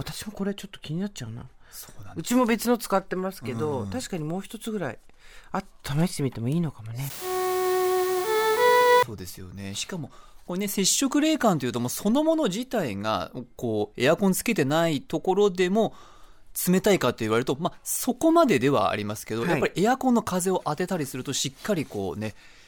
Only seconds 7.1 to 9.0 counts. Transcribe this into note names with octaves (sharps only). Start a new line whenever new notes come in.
F#4
A4
B4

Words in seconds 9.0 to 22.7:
そうですよね。しかも、これね、接触冷感というともうそのもの自体が、こう、エアコンつけてないところでも、冷たいかって言われると、まあ、そこまでではありますけど、はいやっぱりエアコンの風を当てたりすると、しっかりこうね、